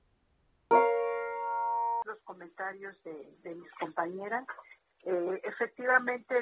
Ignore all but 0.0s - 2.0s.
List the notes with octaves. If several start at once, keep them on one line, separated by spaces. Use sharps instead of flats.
A#4 C#5 F5